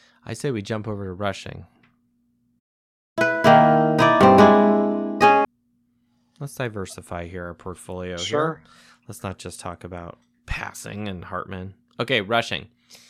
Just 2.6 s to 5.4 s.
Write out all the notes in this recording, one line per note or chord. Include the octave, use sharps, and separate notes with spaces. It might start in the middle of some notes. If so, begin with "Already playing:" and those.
E4 B4
D#3 A#3 E4
D#4 E4 D5
G2 C4
G#3 D4 E4
C#4 G#4 D#5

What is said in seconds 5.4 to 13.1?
Let's diversify here our portfolio. Sure. Here. Let's not just talk about passing and Hartman. Okay, rushing.